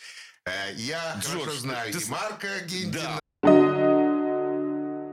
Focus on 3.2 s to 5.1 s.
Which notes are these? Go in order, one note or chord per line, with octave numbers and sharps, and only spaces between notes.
D3 F#3 D#5